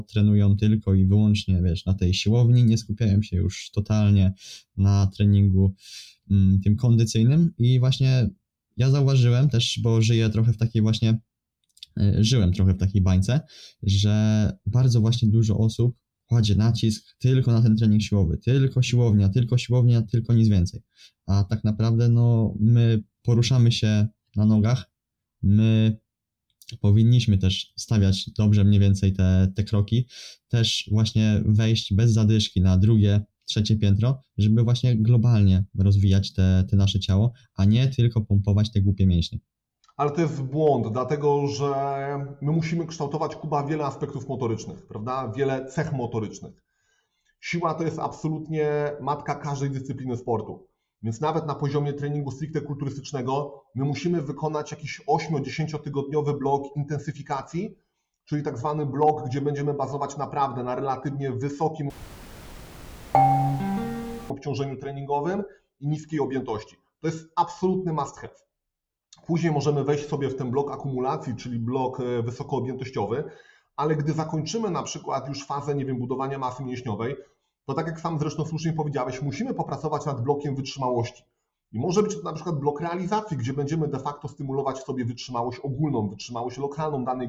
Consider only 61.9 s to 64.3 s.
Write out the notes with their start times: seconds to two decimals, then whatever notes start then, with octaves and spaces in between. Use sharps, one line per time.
63.15 C#3 G5
63.60 G3
63.77 A#3